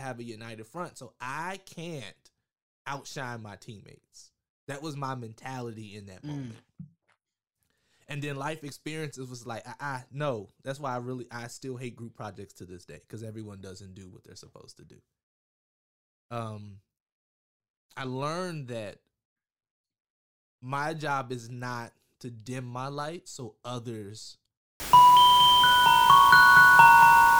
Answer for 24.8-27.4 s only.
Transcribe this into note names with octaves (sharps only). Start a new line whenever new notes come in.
B5
G7
G7
F#6
A#5
C#6
F#6
F#6
A#5
A#5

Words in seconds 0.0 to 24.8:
have a united front. So I can't outshine my teammates. That was my mentality in that Mm. moment. And then life experiences was like, I, I no. That's why I really I still hate group projects to this day because everyone doesn't do what they're supposed to do. Um, I learned that my job is not to dim my light so others